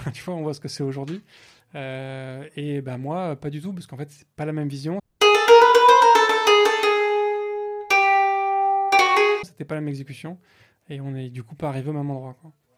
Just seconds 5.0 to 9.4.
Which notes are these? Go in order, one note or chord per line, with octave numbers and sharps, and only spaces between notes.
G#4
A4
A#4
B4
B4
C5
A#4
A4
A4
G#4
A4
G#4
G4
G4
F#4
G#4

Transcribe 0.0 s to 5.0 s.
Tu vois, on voit ce que c'est aujourd'hui. Euh, et ben moi, pas du tout, parce qu'en fait, c'est pas la même vision,